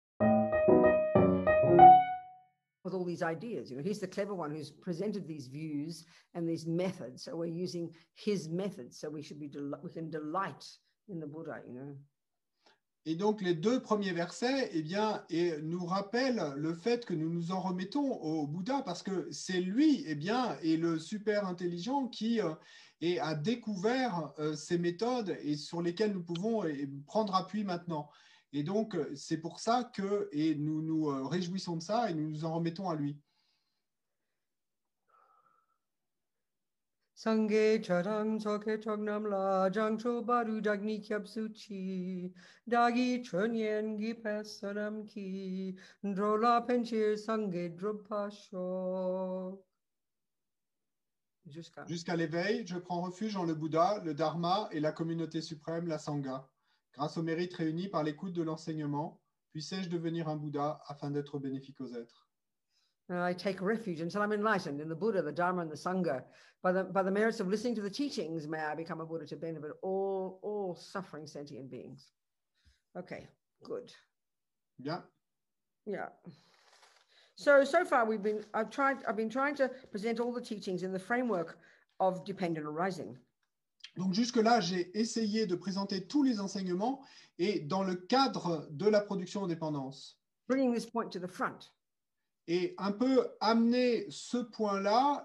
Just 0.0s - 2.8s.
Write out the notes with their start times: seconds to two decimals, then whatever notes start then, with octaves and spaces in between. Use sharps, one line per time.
0.20 A2 D#5
0.52 D#5
0.68 F#3 B3 D#4
0.84 D#5
1.15 F#2 D5
1.47 D#5
1.63 C#3 F3
1.79 F#5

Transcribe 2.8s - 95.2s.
with all these ideas. You know, he's the clever one who's presented these views and these methods. So we're using his methods. So we should be, del- we can delight in the Buddha, you know. Et donc, les deux premiers versets eh bien, et nous rappellent le fait que nous nous en remettons au Bouddha parce que c'est lui eh bien, est le super intelligent qui euh, et a découvert euh, ces méthodes et sur lesquelles nous pouvons eh, prendre appui maintenant. Et donc, euh, c'est pour ça que et nous nous réjouissons de ça et nous nous en remettons à lui. Soke la dagni dagi gi ki. Jusqu'à. L'éveil, je prends refuge en le Bouddha, le Dharma et la communauté suprême, la Sangha. Grâce au mérite réuni par l'écoute de l'enseignement, puissais-je devenir un Bouddha afin d'être bénéfique aux êtres? I take refuge until I'm enlightened in the Buddha, the Dharma, and the Sangha. By the, by the merits of listening to the teachings, may I become a Buddha to benefit all, all suffering sentient beings. Okay, good. Bien. Yeah. So so far we've been I've tried I've been trying to present all the teachings in the framework of dependent arising. Donc jusque-là, j'ai essayé de présenter tous les enseignements et dans le cadre de la production en dépendance. bringing this point to the front. Et un peu amener ce point-là